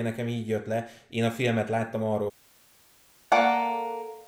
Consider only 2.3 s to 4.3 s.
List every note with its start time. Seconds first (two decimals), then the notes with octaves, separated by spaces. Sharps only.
3.32 A#3 A4 A#4 D5 F#5